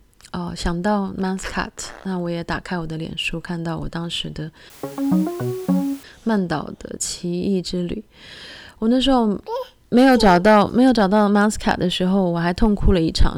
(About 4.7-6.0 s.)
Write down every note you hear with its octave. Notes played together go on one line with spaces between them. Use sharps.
C#3 C#4
C#4
F#3 D#4
F4
B2 F#4
F#3 C#4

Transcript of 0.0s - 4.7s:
哦，想到 Muscat，那我也打开我的脸书，看到我当时的